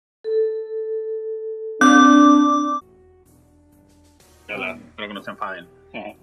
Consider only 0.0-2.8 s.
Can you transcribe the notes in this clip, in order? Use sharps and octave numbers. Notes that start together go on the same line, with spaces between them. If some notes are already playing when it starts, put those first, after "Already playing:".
A4
C4 D4 D6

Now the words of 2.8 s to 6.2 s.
La- Espero que no se enfaden.